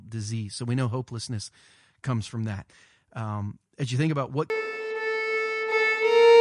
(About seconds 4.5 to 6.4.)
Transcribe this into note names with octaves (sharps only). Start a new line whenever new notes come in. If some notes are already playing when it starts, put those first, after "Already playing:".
Already playing: A4
A4
A4
A#4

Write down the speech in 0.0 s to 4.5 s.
disease. So we know hopelessness comes from that. Um, as you think about what